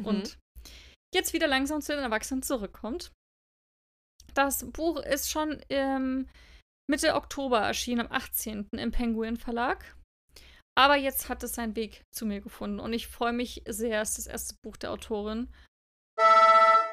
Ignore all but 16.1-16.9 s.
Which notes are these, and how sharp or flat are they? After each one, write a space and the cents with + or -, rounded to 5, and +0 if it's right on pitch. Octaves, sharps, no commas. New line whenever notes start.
A4 +20 E5 +0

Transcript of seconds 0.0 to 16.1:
Mhm. Und jetzt wieder langsam zu den Erwachsenen zurückkommt. Das Buch ist schon ähm, Mitte Oktober erschienen, am 18. im Penguin Verlag. Aber jetzt hat es seinen Weg zu mir gefunden und ich freue mich sehr. Es ist das erste Buch der Autorin,